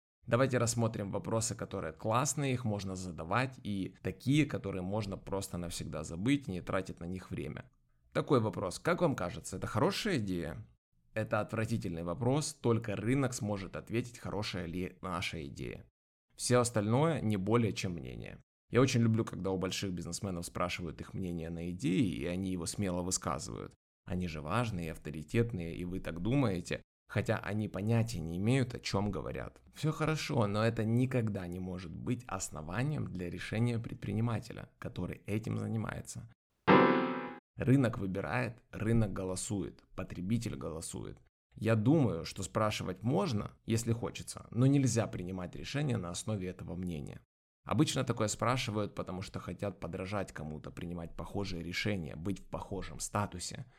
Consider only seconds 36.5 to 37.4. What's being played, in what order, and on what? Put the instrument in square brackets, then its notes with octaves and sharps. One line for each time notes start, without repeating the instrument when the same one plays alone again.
[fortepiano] D3 E3 F#3 G3 B3 C4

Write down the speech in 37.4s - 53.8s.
Рынок выбирает, рынок голосует, потребитель голосует. Я думаю, что спрашивать можно, если хочется, но нельзя принимать решение на основе этого мнения. Обычно такое спрашивают, потому что хотят подражать кому-то, принимать похожие решения, быть в похожем статусе.